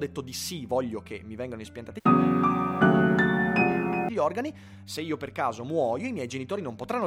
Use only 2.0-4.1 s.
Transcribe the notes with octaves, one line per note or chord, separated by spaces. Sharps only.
E2 C#3 F#3 D#6
D6
D#2 C#3 F#3 A3 F#6
A6
C2 C3 F3 G#3 D#7
D#7